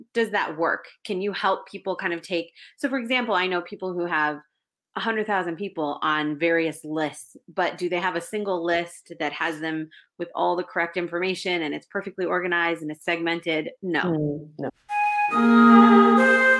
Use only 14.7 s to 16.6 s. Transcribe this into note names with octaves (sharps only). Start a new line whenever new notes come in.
G#5
A#3 G#4 D#6
C5